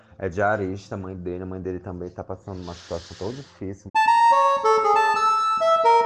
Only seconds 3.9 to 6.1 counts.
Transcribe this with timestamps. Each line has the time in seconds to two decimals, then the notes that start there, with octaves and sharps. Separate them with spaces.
3.95 A5
4.07 A#5
4.32 C#5
4.64 A4
4.84 G#4
4.95 A5
5.16 E6
5.61 E5
5.84 A#4